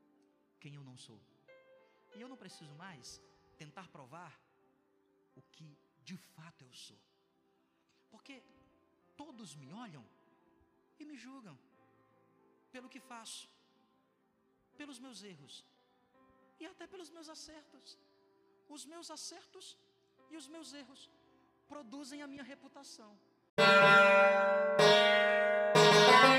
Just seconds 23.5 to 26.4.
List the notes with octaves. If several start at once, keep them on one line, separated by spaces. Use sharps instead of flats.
G3 A3
G3 A3
G#3 A#3
G#3 A#3
G#3 A#3
A3 B3
C4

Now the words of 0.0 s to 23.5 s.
quem eu não sou. E eu não preciso mais tentar provar o que de fato eu sou. Porque todos me olham e me julgam pelo que faço, pelos meus erros, e até pelos meus acertos. Os meus acertos e os meus erros produzem a minha reputação,